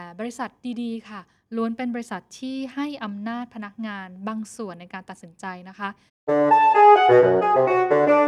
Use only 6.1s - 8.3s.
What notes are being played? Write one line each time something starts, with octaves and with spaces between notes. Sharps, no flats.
D3
A5
G#4
F#5
B2
F#2
G#4
C3
F#4
D3
D4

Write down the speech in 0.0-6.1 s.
บริษัทดีๆ ค่ะล้วนเป็นบริษัทที่ให้อำนาจพนักงานบางส่วนในการตัดสินใจนะคะ